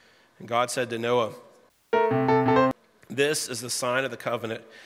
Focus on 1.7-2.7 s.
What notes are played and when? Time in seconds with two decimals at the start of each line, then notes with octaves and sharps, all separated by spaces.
1.93 A3 A#4
2.11 C3
2.28 C3 A4
2.46 C3 A4
2.56 C5